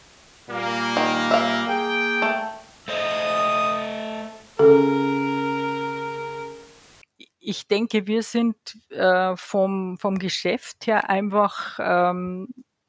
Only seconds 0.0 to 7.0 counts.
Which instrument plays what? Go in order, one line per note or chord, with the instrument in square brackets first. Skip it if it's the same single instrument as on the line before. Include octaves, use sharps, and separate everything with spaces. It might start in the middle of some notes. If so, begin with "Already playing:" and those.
[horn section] A#2 G3 A#3
[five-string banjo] D#3
E5 F5
[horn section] A#3 G#4 G5
[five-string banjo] A3
[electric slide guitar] A3 C5 D#5 [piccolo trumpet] D#6
[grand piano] C#3 [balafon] A4 [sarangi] A#4